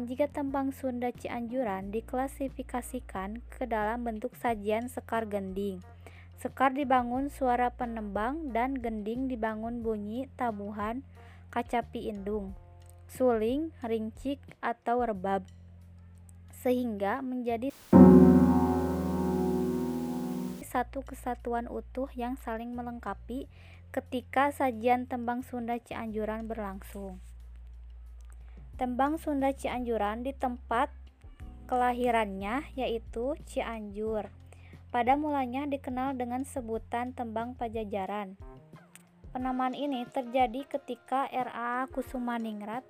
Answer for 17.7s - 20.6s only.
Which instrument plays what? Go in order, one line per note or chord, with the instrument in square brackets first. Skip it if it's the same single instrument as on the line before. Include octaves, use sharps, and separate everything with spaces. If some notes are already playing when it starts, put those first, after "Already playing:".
[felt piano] E2 F#3 C4